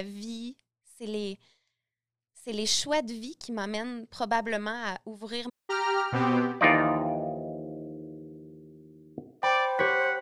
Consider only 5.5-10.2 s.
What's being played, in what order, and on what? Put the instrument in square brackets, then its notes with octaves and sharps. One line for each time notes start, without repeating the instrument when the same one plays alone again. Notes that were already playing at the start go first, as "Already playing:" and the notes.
[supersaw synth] G4 A#5 F6
B2 B3 C4 G4
[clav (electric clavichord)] D#2 E3 F3 D#4 F4 D5
[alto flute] C5 [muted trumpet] D5 [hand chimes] G5 [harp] B5
[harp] G4 C#5 [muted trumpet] F#5 [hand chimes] B6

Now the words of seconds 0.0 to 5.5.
vie, c'est les. C'est les choix de vie qui m'amènent probablement à ouvrir